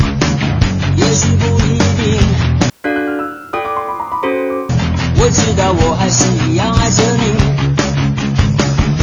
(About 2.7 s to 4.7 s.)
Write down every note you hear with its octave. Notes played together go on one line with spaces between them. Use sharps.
D4 F#4 A4 D5 F5 F#6
F#6
F6
E6
F4 A4 D5 G5 D#6
D6
C6
B5
A#5
B5
C#4 F#4 A4 C5 C6
D6